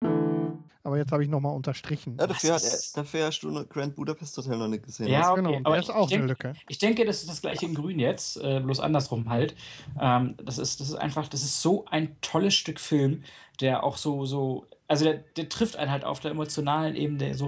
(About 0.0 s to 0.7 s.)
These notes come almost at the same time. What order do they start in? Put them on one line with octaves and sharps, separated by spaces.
A3 E3 D3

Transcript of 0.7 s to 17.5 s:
aber jetzt habe ich nochmal unterstrichen. Ja, dafür, hat dafür hast du Grand Budapest Hotel noch nicht gesehen. Ja, okay, genau. Aber ist auch denk, eine Lücke. Ich denke, das ist das gleiche in Grün jetzt, äh, bloß andersrum halt. Ähm, das, ist, das ist einfach, das ist so ein tolles Stück Film, der auch so, so, also der, der trifft einen halt auf der emotionalen Ebene so